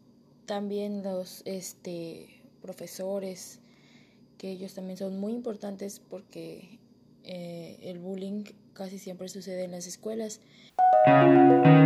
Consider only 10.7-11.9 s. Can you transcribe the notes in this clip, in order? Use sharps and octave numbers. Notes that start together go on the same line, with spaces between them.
F#5
D#5
C#3 C#4
F4
F#5
B4
D#3 C#4